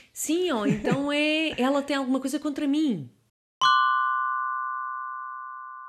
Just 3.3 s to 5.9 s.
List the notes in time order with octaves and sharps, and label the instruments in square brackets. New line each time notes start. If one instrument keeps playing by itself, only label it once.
[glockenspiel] C6 D6 F#6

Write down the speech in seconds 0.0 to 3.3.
Sim, ou então é ela tem alguma coisa contra mim.